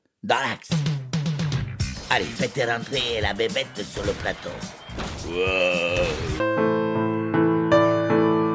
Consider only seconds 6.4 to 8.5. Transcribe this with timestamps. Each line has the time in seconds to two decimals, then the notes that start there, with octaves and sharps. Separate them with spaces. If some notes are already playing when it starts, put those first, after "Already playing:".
Already playing: A2 C5
6.57 E3 A3
6.95 A2
7.34 E3 A3
7.71 A2 D5
8.10 E3 A3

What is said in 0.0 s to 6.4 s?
dans l'axe. Allez, faites rentrer la bébête sur le plateau. Waouh